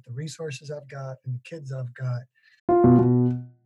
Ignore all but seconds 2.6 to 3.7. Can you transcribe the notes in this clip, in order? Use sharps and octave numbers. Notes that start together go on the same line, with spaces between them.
F4
B2
B2